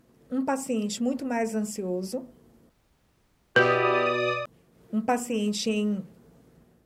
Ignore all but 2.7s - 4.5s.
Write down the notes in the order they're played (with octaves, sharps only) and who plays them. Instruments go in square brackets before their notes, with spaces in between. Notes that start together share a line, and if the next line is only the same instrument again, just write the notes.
[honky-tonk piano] B2 [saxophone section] B3 E4 G4 [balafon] B4 [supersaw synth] D5 D#6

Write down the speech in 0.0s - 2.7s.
um paciente muito mais ansioso,